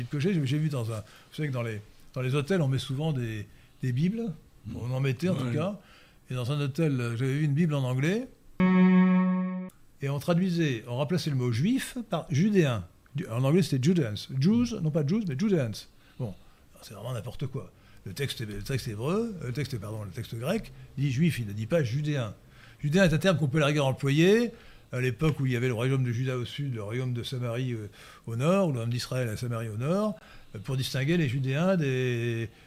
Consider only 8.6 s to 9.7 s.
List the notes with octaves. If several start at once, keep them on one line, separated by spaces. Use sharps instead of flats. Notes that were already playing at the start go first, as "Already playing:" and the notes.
Already playing: F#3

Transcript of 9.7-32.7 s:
et on traduisait, on remplaçait le mot juif par judéen. En anglais, c'était Judeans. Jews, non pas Jews, mais Judeans. Bon, c'est vraiment n'importe quoi. Le texte, hébreu, le texte, grec dit juif, il ne dit pas judéen. Judéen est un terme qu'on peut la rigueur employer à l'époque où il y avait le royaume de Juda au sud, le royaume de Samarie euh, au nord, ou le royaume d'Israël à Samarie au nord, euh, pour distinguer les Judéens des,